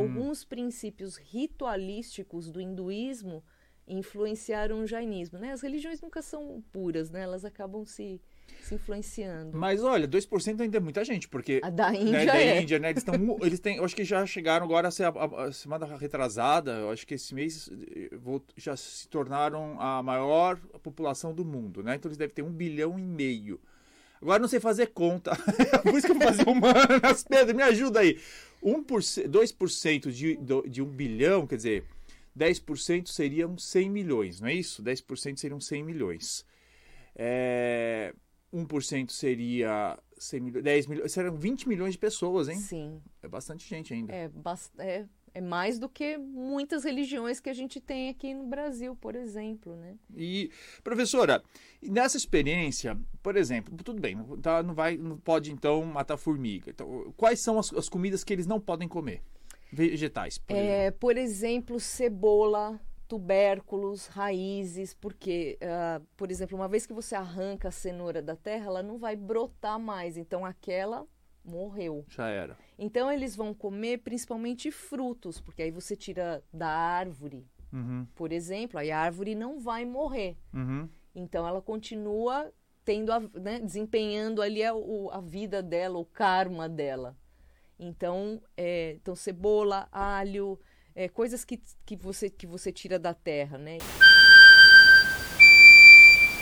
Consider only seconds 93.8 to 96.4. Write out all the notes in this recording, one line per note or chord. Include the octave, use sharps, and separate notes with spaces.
G6
D7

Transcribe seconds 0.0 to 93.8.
alguns princípios ritualísticos do hinduísmo influenciaram o jainismo. Né? As religiões nunca são puras, né? elas acabam se se influenciando. Mas olha, 2% ainda é muita gente, porque. A da Índia. Né, da é. Índia, né? Eles, tão, eles têm. Eu acho que já chegaram agora a, ser a, a, a semana retrasada. Eu acho que esse mês eh, vou, já se tornaram a maior população do mundo, né? Então eles devem ter um bilhão e meio. Agora não sei fazer conta. Por isso que eu vou fazer humanas. Pedro, me ajuda aí. 1%, 2% de, de 1 bilhão, quer dizer, 10% seriam 100 milhões, não é isso? 10% seriam 100 milhões. É, 1% seria 100 milhões, 10 milhões, serão 20 milhões de pessoas, hein? Sim. É bastante gente ainda. É, é, é mais do que muitas religiões que a gente tem aqui no Brasil, por exemplo, né? E, professora, nessa experiência, por exemplo, tudo bem, tá, não, vai, não pode então matar formiga. Então, quais são as, as comidas que eles não podem comer? Vegetais, por é, exemplo. Por exemplo, cebola, tubérculos, raízes, porque, uh, por exemplo, uma vez que você arranca a cenoura da terra, ela não vai brotar mais. Então, aquela morreu. Já era. Então eles vão comer principalmente frutos, porque aí você tira da árvore, Uhum, por exemplo, aí a árvore não vai morrer. uhum. Então ela continua tendo a, né, desempenhando ali a, o- a vida dela, o karma dela. Então, é, então cebola, alho, é, coisas que, que, você, que você tira da terra, né?